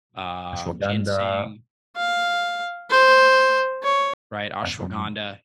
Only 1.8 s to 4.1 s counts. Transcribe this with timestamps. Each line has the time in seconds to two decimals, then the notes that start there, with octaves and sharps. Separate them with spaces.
1.97 F5
2.91 C5
3.83 C#5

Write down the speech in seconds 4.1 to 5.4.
right? Ashwagandha. ashwagandha.